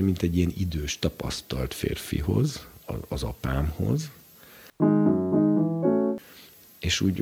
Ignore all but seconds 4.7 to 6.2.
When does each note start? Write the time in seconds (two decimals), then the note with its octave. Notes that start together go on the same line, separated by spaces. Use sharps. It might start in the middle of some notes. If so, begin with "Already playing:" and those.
4.80 D#3 G#3 D#4
5.06 F#2
5.31 D#3 G#3 D#4
5.56 E3
5.83 A3 C#4 F#4 C#5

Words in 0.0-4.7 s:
mint egy ilyen idős, tapasztalt férfihoz, az, apámhoz,